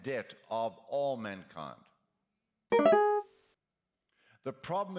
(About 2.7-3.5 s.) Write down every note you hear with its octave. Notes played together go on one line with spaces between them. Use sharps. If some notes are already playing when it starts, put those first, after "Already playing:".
A#4
D4
E5
G#4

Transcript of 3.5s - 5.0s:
The problem